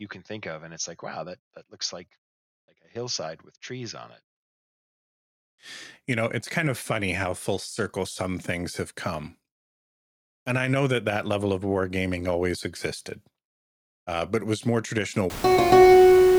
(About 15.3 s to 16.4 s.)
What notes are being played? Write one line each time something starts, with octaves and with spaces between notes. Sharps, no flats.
F#4
F4
F#4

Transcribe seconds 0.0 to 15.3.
you can think of and it's like wow that that looks like like a hillside with trees on it you know, it's kind of funny how full circle some things have come. And I know that that level of wargaming always existed. Uh, but it was more traditional